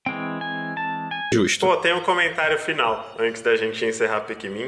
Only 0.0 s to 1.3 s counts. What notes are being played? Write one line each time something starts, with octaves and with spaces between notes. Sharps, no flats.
E3 G#3 C4 G5
G#5
A5
G#5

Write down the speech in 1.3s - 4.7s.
Justo. Pô, tem um comentário final, antes da gente encerrar Pikmin.